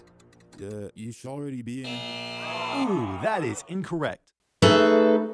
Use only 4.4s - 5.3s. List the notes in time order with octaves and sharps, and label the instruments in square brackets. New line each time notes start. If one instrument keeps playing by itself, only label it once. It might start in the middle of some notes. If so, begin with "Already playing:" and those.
[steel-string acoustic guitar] A3 D#4 G#4 A4 B4 E5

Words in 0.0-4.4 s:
Uh, you should already be in. Ooh, that is incorrect.